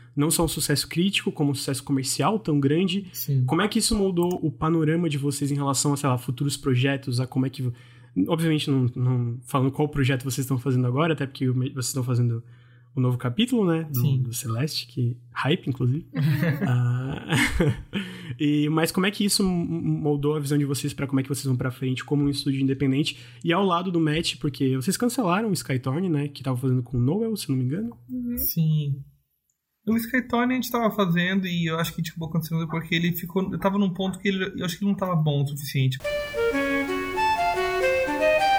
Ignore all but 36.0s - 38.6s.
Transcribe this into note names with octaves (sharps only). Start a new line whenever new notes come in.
D5
A#4
C#4
F#4
A5
F5
F#4
C5
D4
D#5
G5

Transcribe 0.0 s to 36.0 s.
não só um sucesso crítico, como um sucesso comercial tão grande, Sim. como é que isso moldou o panorama de vocês em relação a, sei lá, futuros projetos, a como é que. Obviamente, não, não falando qual projeto vocês estão fazendo agora, até porque vocês estão fazendo o novo capítulo, né? Do, Sim. do Celeste, que. Hype, inclusive. Ah, e, mas como é que isso moldou a visão de vocês pra como é que vocês vão pra frente como um estúdio independente? E ao lado do Match, porque vocês cancelaram o Skytorn, né? Que tava fazendo com o Noel, se não me engano. Sim. O Skytone a gente tava fazendo e eu acho que tipo, aconteceu porque ele ficou. Eu tava num ponto que ele, eu acho que ele não tava bom o suficiente